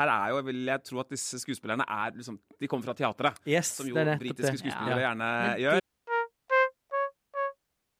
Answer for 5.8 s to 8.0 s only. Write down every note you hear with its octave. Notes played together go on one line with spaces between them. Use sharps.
A#4
C5
C#5
C#5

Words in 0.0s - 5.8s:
her er jo, vil jeg tro at disse skuespillerne er liksom De kommer fra teatret. Yes, som jo det er britiske det. skuespillere Ja. gjerne Men gjør.